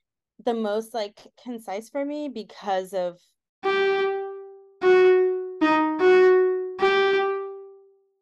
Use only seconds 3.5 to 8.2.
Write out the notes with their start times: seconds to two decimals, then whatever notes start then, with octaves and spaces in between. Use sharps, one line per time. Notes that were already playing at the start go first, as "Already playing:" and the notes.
3.65 G4
4.83 F#4
5.61 D#4
6.01 F#4
6.79 G4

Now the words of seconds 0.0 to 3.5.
the most like concise for me because of